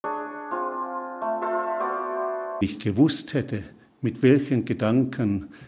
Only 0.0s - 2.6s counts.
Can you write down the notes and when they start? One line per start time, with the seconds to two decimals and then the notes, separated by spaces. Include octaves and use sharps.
0.04 D4 G#4 C#5
0.51 C4 F4
1.22 A3
1.42 F4 A4 C5 E5
1.80 B3 F#4 C5 D5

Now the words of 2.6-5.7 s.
ich gewusst hätte, mit welchen Gedanken